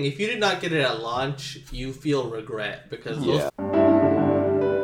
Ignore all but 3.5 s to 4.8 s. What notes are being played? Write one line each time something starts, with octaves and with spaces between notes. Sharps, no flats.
G2
G2 E4 E5
G2
D3
G2
G3
G3
G3 B4